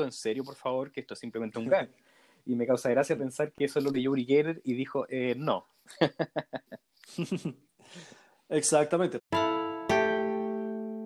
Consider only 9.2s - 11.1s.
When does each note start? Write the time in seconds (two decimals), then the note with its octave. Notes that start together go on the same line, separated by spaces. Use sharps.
9.32 E4 A4 F5 F#5
9.89 A3 G4 G5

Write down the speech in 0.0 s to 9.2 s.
en serio, por favor, que esto es simplemente un gag. Y me causa gracia pensar que eso es lo que Yuri Gator y dijo, eh, no. Exactamente.